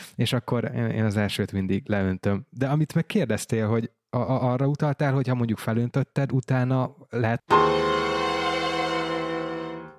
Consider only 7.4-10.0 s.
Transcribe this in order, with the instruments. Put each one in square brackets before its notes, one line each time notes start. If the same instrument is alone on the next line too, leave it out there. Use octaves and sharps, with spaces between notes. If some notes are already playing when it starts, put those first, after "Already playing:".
[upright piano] D#2 A5 C6 [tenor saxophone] E3 [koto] G#3 [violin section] C5 F#5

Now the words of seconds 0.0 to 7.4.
és akkor én az elsőt mindig leöntöm. De amit meg kérdeztél, hogy a, a, arra utaltál, hogy ha mondjuk felöntötted, utána lehet,